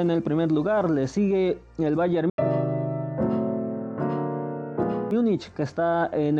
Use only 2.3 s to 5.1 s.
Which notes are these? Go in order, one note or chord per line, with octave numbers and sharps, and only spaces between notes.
C3 D#3 F#3 D5 E5
A2 F#3 A3 C4
D3 F#3 A#3
A#2 F3 G#3 B3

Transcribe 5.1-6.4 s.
Múnich que está en